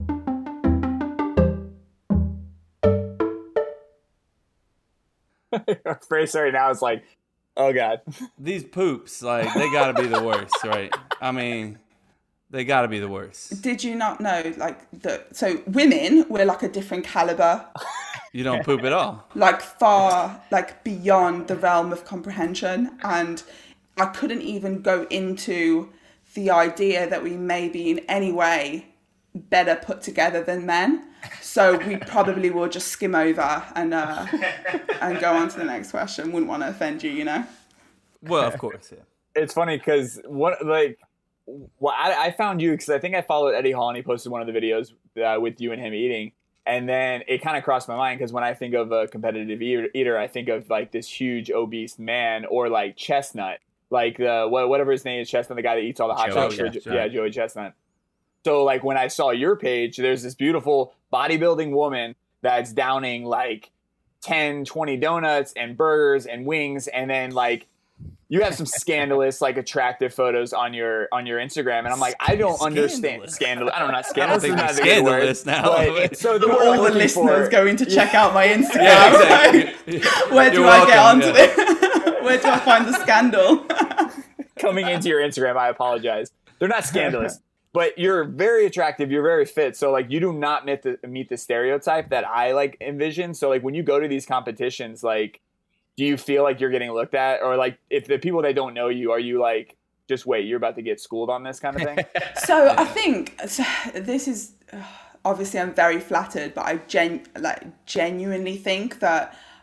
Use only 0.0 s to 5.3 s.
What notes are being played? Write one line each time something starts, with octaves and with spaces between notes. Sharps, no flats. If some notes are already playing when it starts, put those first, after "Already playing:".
Already playing: E2 E3 G3
D4
C4
D4
E2 E3 G3 C4 E4
C4
D4
D4 G4
E2 E3 G3 G4 C5
E2 E3 G3
G2 G3 A4 D5
E4 A4
A4 D5